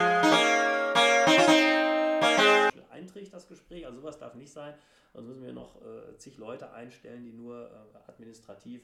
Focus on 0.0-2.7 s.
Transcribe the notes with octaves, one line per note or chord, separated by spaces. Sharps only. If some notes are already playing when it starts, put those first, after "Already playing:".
Already playing: F3 G#3
D#4
A#3 C#4
A#3 C#4
C4 D#4
C#4 F4
C4 D#4
A#3 C#4
G#3 C4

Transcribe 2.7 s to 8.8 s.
schnell einträgt, das Gespräch. Also sowas darf nicht sein. Sonst müssen wir noch äh, zig Leute einstellen, die nur äh, administrativ